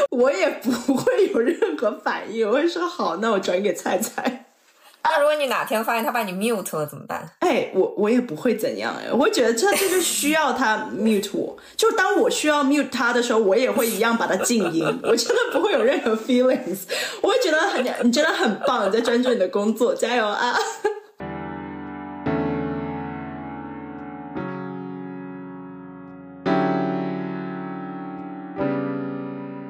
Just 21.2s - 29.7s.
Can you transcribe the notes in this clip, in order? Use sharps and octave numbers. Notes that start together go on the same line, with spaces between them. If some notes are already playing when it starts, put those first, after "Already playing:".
Already playing: E2 D3 G3
E2 D3 A3 C#4
C#3 F#3 C#4
D3 F#3 C#4 E4 G4
C#3 G3 B3 D4 G4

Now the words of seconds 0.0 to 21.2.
我也不会有任何反应，我会说好，那我转给菜菜。那如果你哪天发现他把你 mute 了怎么办？哎，我我也不会怎样哎，我会觉得这就是需要他 mute 我，就当我需要 mute 他的时候，我也会一样把他静音，我真的不会有任何 feelings，我会觉得很你真的很棒，你在专注你的工作，加油啊！